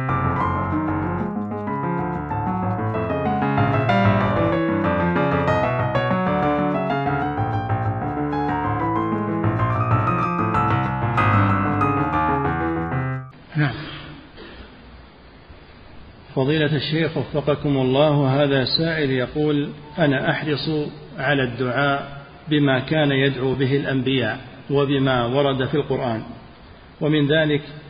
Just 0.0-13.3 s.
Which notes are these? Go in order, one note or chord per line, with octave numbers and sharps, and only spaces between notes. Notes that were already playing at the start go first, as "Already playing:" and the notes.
Already playing: C3
F#1 D6
F2
B5
F#1 C6
F#2
D#3
F#1
F3
G#3
G#2
G#3
C#3 B5
F3
D2
D2
A1 A5
F#3
A1
A2
F2 E5
C#3 D#5
G#3 F#5
C#3
A#1 F5
A#1 E5
G3 F5
A#1 E5
G1 D5
E3 D5
E3 C#5
G2
F2 D5
F3
C#3 D5
F2 D5
C2 D#5
B2 E5
C2 D#5
B2 C#5
F#3 C#5
D2 D5
D3 D5
F#3
C#3 E5
C#3 F5
D2 F5
D2 F#5
A#1 G5
A#1 G5
A#1 G5
A#1
D2
D3
D2 G#5
D2 A#5
A1 C6
E3 B5
A2 C6
G#3
E3
A#1
A#1 C6
D6
A#1
D#6
B1 E6
F3 D#6
D6
F3 D#6
A2 D#6
C2 E6
C2
C2
A#2
G#1 D#6
G2 E6
G#1 E6
D3
C#3 D#6
D#2
D#2 D6
C#3
E2
E3
E2
C3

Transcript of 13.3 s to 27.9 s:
نعم. فضيلة الشيخ وفقكم الله هذا سائل يقول أنا أحرص على الدعاء بما كان يدعو به الأنبياء وبما ورد في القرآن ومن ذلك